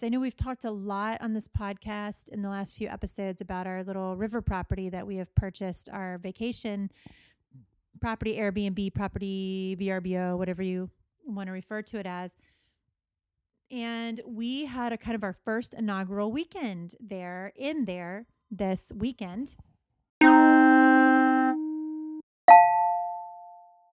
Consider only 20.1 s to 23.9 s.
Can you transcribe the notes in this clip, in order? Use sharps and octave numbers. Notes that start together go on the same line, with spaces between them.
C4 D#4
F5 A5